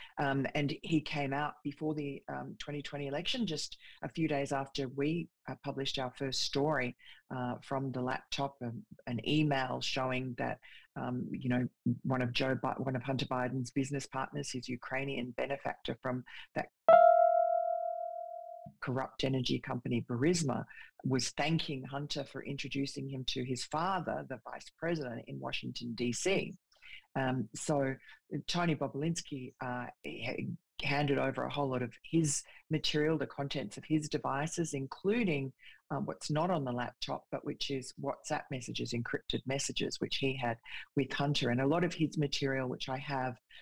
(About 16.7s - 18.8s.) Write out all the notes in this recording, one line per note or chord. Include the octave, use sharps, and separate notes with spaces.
E5 F5